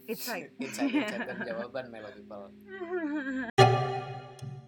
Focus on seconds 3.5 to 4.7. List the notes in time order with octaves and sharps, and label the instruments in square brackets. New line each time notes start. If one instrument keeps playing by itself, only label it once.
[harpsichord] G4 G#4 D5 F5 F#5 G#5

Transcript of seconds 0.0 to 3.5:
Insight. insight insight dan jawaban Melo people